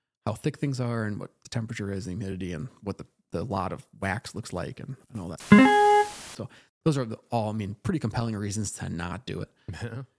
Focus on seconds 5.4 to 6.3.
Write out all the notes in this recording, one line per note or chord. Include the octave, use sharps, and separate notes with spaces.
G#3
C4
G#4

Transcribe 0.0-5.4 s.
how thick things are and what the temperature is, the humidity, and what the the lot of wax looks like and, and all that.